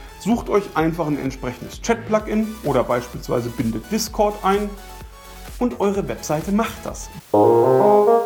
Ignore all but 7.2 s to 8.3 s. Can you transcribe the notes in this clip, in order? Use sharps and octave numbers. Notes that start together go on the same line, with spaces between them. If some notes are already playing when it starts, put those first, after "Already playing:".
G#2
A#2
C3
G#3
A#3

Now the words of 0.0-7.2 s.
Sucht euch einfach ein entsprechendes Chat-Plugin oder beispielsweise bindet Discord ein und eure Webseite macht das.